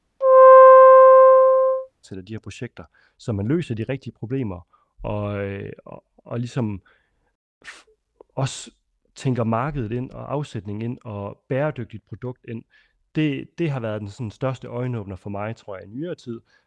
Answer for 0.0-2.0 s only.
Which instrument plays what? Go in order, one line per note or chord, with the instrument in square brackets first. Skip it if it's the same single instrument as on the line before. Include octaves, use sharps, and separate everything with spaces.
[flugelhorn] C5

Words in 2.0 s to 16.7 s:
sætter de her projekter, så man løser de rigtige problemer og, øh, og, og ligesom også tænker markedet ind og afsætning ind og bæredygtigt produkt ind, det, det har været den sådan, største øjenåbner for mig, tror jeg, i nyere tid,